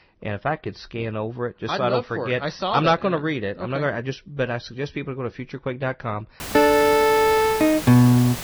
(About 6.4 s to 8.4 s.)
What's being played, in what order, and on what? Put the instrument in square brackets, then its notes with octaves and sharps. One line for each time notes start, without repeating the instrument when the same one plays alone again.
[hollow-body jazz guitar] D4 [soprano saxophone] A4
[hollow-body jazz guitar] D#4
B2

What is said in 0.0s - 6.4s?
And if I could scan over it, just I'd so I don't love for it. forget, I saw I'm not going to read it. I'm not going. to I just, but I suggest people go to futurequake.com.